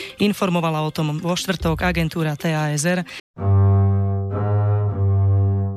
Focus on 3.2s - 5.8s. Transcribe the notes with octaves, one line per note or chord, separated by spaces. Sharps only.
G2
G#2
G2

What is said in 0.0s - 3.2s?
Informovala o tom vo štvrtok agentúra TASR